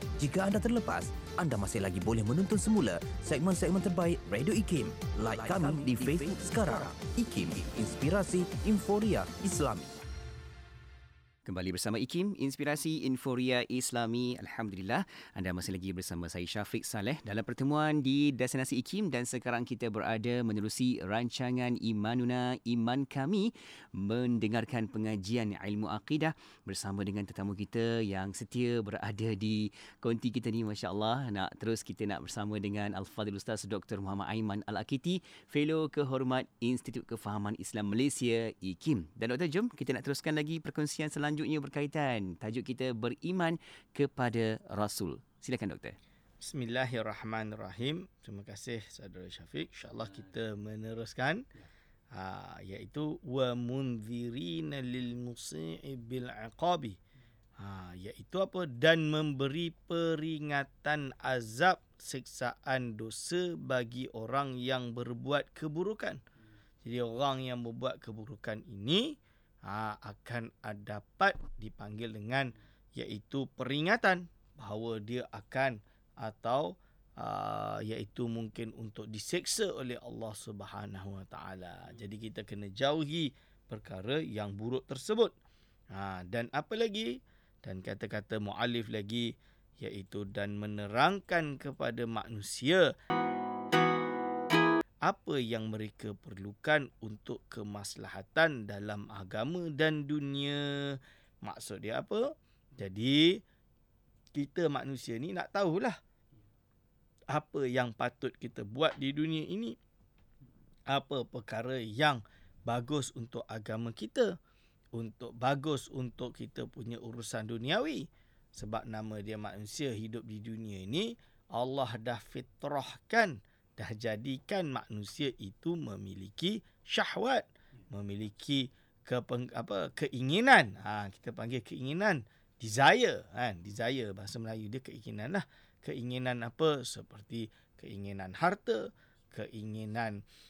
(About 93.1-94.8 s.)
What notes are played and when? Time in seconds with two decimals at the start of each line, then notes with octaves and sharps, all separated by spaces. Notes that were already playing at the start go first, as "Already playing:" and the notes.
Already playing: G#2 E3 B3 F#4
93.72 G#2 E3 B3 F#4
94.50 E3 A#3 E4 G#4